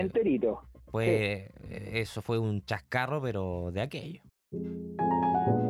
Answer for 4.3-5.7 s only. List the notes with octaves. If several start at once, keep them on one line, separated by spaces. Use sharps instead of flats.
F2 F3 G#3
F2 F3 G#3 G#5
A#5
G#5
F#5
A#2 G#3 B3 D4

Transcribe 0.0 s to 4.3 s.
Enterito. Fue, Eso fue un chascarro, pero de aquello.